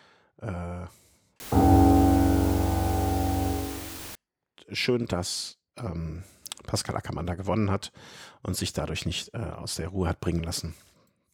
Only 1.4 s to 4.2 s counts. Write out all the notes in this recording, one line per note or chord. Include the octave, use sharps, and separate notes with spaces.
F#1 C#2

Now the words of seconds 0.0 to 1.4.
äh,